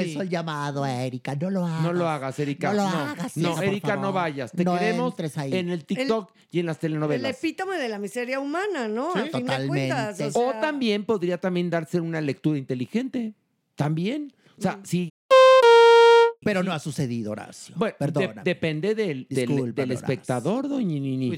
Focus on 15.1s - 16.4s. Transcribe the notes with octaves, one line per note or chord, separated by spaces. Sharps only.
C5
A#4